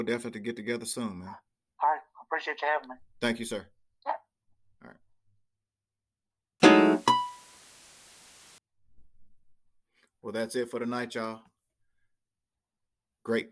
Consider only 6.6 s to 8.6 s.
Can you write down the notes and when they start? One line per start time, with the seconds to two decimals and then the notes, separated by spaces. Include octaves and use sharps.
6.63 F#3 G#3 A3 D#4 E4
7.08 B5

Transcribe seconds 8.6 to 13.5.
Well, that's it for tonight, y'all. Great